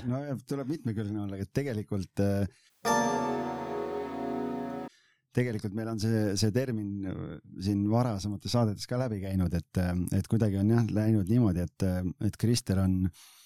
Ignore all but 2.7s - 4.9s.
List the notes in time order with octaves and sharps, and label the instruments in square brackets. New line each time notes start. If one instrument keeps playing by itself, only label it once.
[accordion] E2 C#3 F#3 [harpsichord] A#3 D5 A5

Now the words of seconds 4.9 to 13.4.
tegelikult meil on see, see termin siin varasemates saadetes ka läbi käinud, et, et kuidagi on jah läinud niimoodi, et, et Kristel on,